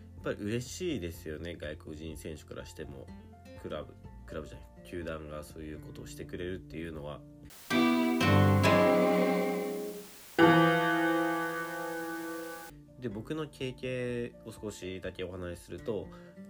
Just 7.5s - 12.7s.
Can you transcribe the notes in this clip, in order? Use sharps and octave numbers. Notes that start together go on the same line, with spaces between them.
B3 E4 G4
G2 D3 C4 F#4
F#3 G#3 C4 D4 E4
E3 F3